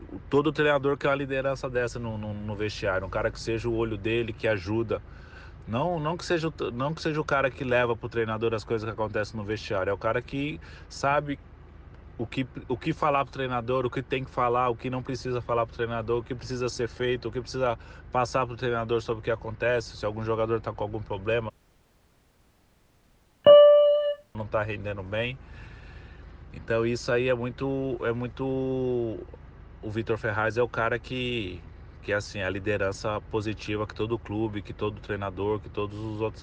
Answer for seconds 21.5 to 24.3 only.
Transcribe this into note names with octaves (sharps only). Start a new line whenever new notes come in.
D5